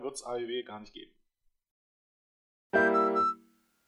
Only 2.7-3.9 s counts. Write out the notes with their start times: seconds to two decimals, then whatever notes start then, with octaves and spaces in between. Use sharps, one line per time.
2.73 G3 A#3 E4 G6
2.93 E6
3.15 E6